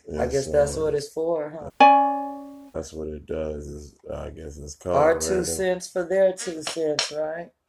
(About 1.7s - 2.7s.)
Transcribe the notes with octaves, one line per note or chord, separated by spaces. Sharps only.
C#4 C#5 D5 G#5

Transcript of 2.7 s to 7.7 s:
That's what it does. Is I guess it's called Our two random. cents for their two cents, right?